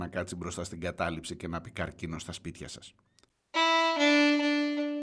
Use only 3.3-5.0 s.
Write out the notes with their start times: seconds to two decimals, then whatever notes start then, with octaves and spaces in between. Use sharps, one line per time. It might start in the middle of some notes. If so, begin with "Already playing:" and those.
3.54 E4
3.99 D4
4.41 D4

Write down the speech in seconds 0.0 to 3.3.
να κάτσει μπροστά στην κατάληψη και να πει καρκίνο στα σπίτια σας;